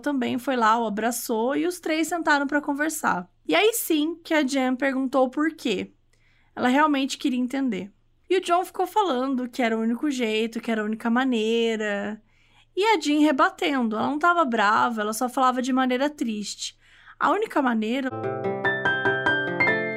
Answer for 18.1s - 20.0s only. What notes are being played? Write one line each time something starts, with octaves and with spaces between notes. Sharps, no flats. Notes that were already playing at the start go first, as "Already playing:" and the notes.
Already playing: A2 C4 F4
C3
G3
C3 A6
C4 G6
C3 G6
D4 G6
F3
C7
A3 A6